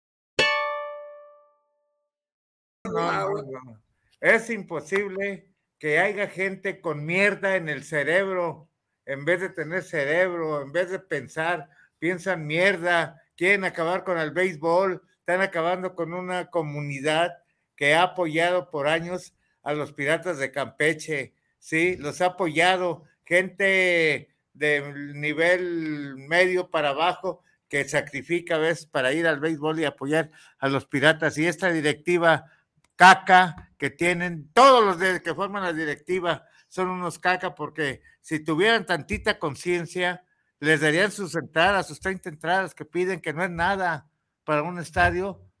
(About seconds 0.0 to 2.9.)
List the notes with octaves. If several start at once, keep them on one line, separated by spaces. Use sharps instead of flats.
D5 A5 C#6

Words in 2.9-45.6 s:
no, no, no. Es imposible que haya gente con mierda en el cerebro, en vez de tener cerebro, en vez de pensar, piensan mierda, quieren acabar con el béisbol, están acabando con una comunidad que ha apoyado por años a los piratas de Campeche, ¿sí? Los ha apoyado gente de nivel medio para abajo que sacrifica a veces para ir al béisbol y apoyar a los piratas. Y esta directiva caca que tienen, todos los que forman la directiva son unos caca porque si tuvieran tantita conciencia, les darían sus entradas, sus 30 entradas que piden, que no es nada para un estadio